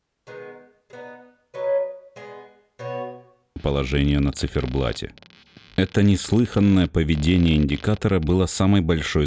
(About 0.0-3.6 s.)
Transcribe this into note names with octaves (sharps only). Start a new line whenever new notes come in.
D#3 G#3 B3
G#3
B3 D#4
F#3 C#4 B4 D#5
G#3 B3 G#4 D#5
B2 B3 F#4 C#5